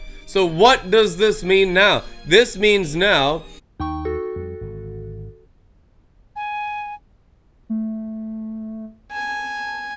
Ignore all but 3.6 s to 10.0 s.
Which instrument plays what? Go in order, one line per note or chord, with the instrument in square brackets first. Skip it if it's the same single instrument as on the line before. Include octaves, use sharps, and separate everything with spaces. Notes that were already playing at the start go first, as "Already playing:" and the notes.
[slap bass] D#2 [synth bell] D#4 G5 C#6
[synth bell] F#4 A4
[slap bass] F2 G3
G#1 D3
[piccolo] G#5
[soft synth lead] A3
[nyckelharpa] G#5 [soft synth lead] A5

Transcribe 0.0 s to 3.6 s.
So, what does this mean now? This means now